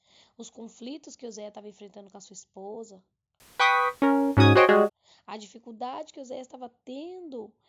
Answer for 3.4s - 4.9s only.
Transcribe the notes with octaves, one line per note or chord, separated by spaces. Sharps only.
B4 G5 C#6 D#6 B6
C#4 A#4
G#2 C#4 F#4 D#6 G#6
F#4 G#4 C5 C#5 D#5 G5
G3 G#3 F#4 G#4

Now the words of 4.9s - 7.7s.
A dificuldade que Oséias estava tendo